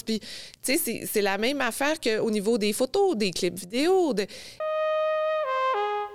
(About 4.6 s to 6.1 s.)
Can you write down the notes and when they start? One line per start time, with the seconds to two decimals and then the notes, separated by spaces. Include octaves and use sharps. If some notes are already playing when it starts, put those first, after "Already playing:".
Already playing: D#5
5.44 C5
5.74 G#4